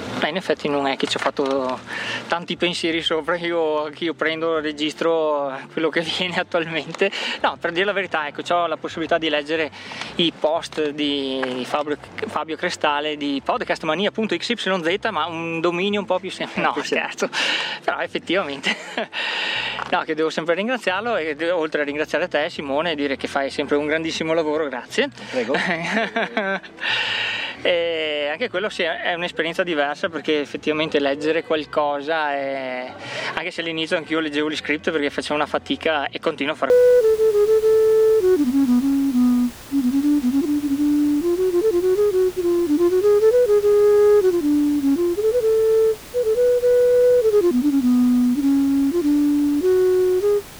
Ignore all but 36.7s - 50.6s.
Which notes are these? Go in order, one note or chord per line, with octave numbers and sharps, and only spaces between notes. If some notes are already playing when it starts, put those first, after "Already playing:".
Already playing: B4
A4
A4
G#4
A4
A4
F#4
D4
B3
C#4
B3
C#4
B3
C#4
B3
C#4
D4
B3
C#4
F4
D4
D4
C#4
D4
F4
F#4
F4
A4
F4
F#4
G#4
F#4
F#4
F4
D4
F4
F#4
G#4
A4
B4
G#4
G#4
F#4
F4
D4
C#4
F4
G#4
A4
B4
A4
B4
A4
B4
B4
A4
G#4
F4
B3
D4
C#4
B3
D4
C#4
F4
D4
F#4
G#4